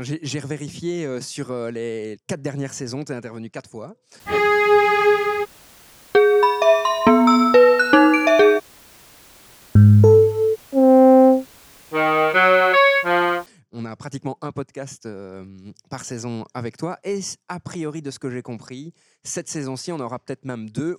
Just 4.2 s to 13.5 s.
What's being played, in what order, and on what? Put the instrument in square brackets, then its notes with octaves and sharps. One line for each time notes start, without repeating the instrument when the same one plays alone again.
[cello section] G#4
[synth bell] G#4
B5
E5
C6
B3
E6
B4
F#6
D#4
D7
E5
G#4
[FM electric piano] G#2
A4
[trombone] C4
[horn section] D#3
F#3
C#5
F3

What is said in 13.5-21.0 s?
On a pratiquement un podcast euh, par saison avec toi. Et a priori, de ce que j'ai compris, cette saison-ci, on aura peut-être même deux.